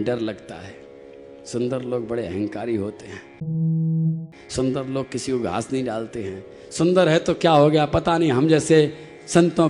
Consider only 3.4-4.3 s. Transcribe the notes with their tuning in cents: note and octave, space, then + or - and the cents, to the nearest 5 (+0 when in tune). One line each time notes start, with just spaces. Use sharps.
E3 -35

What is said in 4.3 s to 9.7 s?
सुंदर लोग किसी को घास नहीं डालते हैं। सुंदर है तो क्या हो गया? पता नहीं, हम जैसे संतों